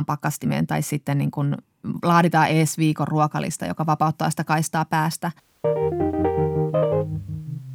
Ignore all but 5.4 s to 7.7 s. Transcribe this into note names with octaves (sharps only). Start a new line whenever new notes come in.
D#3 A#4 D5
G4 A#4
F2
F4
F2 D#4 G4
D#4 G4
F2
G4 A#4
D#3
D#3
D#3 C5 D#5
A#4 D5
G2 G#4 C5
D2
D#3
C3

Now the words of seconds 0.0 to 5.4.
pakastimeen tai sitten niin kun laaditaan ees viikon ruokalista, joka vapauttaa sitä kaistaa päästä.